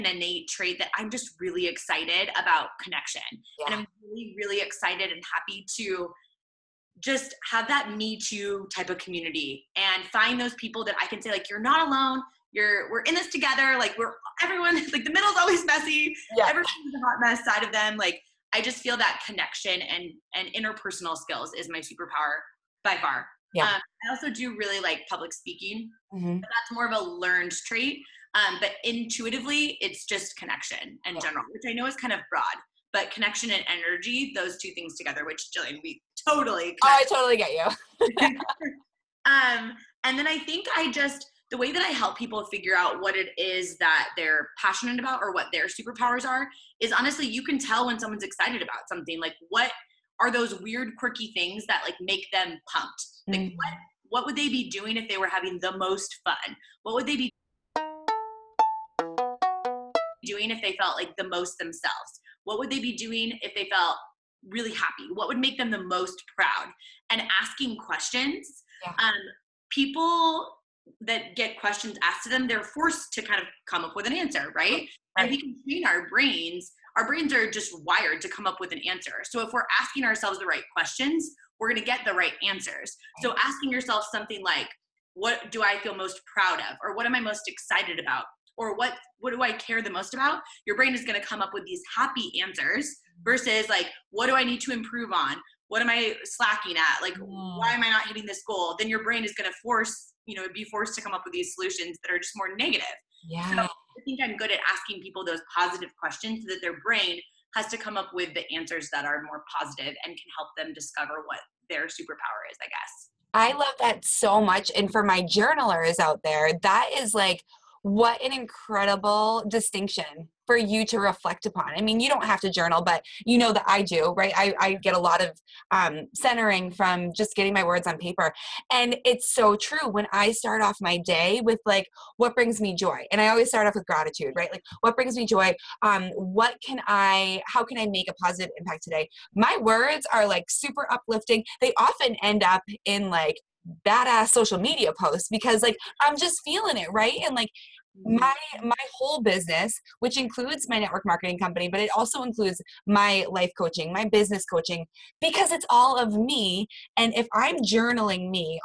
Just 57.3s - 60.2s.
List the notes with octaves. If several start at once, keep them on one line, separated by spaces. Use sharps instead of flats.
D#4
A4
A5
E3
B3
F#4
B3
E5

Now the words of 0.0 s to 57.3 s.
an innate trait that I'm just really excited about connection. Yeah. And I'm really, really excited and happy to just have that me too type of community and find those people that I can say, like, you're not alone. You're we're in this together. Like we're everyone like the middle's always messy. Yeah. Everyone's a hot mess side of them. Like I just feel that connection and and interpersonal skills is my superpower by far. Yeah. Um, I also do really like public speaking. Mm-hmm. That's more of a learned trait. Um, but intuitively, it's just connection in yeah. general, which I know is kind of broad. But connection and energy, those two things together, which Jillian, we totally. Connect. Oh, I totally get you. um, and then I think I just the way that I help people figure out what it is that they're passionate about or what their superpowers are is honestly, you can tell when someone's excited about something. Like, what are those weird, quirky things that like make them pumped? Like, mm-hmm. what what would they be doing if they were having the most fun? What would they be